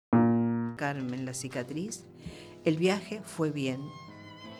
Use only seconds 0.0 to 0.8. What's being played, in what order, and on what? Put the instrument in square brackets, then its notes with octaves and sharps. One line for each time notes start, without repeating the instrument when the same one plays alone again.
[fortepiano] A#2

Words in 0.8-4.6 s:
Carmen la cicatriz, el viaje fue bien.